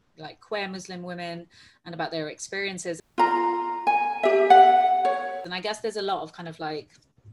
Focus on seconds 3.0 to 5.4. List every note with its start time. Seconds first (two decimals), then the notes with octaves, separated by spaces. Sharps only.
3.18 F4 A#5
3.87 G#5
4.23 G4 E5
4.50 F#5
5.05 C#5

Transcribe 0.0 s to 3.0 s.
like queer Muslim women and about their experiences.